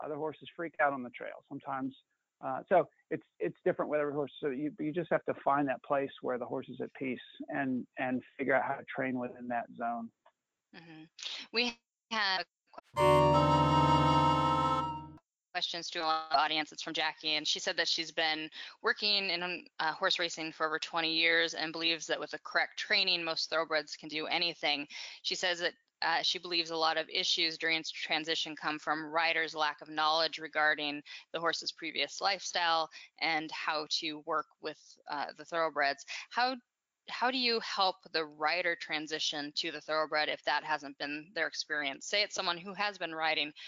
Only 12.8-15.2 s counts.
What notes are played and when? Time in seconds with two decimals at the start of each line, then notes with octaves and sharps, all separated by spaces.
12.97 E2 D3 F#4 D5 A#5 C6
13.33 C4 D#4 A4